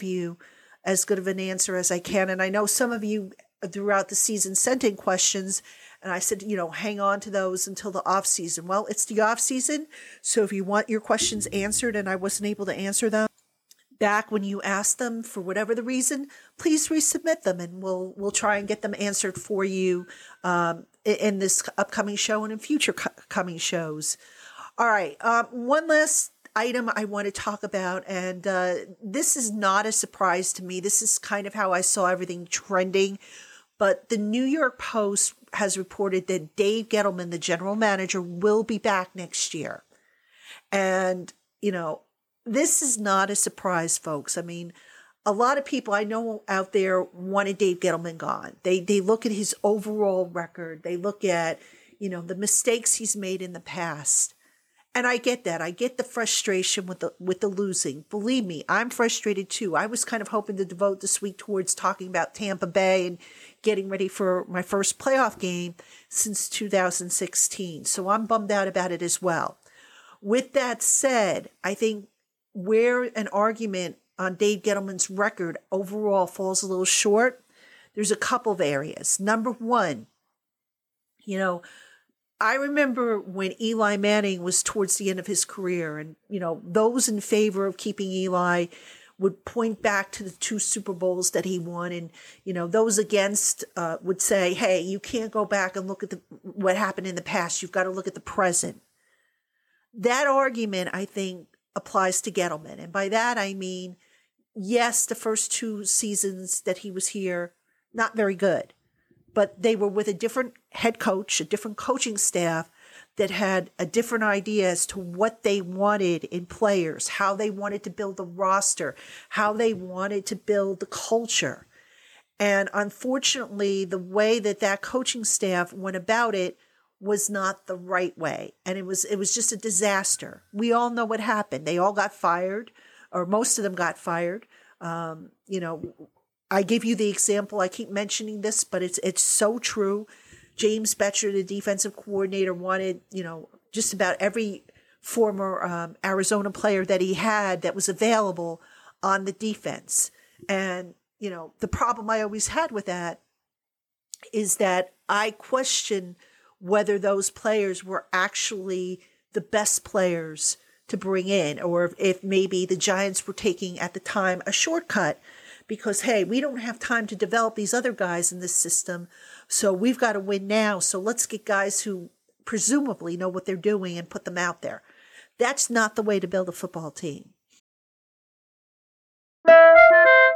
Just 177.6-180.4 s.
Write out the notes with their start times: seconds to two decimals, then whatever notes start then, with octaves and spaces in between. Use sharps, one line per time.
179.48 E4 E5
179.75 F5
179.92 F4
180.05 C5